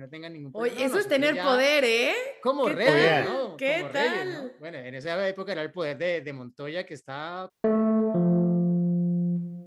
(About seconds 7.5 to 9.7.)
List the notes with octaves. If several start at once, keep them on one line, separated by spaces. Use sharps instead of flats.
A3
F3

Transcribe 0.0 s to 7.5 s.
no tengan ningún problema. Oye, eso es tener poder, ¿eh? Como rey, ¿no? ¿Qué tal? Bueno, en esa época era el poder de, Montoya que estaba